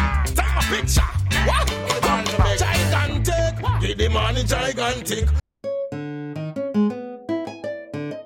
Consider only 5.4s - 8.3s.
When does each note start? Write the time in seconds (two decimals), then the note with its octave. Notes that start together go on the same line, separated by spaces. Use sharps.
5.64 C#5
5.92 D3
6.36 D#3
6.56 C#4
6.74 G#3
6.90 B3
7.29 E4
7.47 G#5
7.64 D5
7.94 D3
8.11 D#5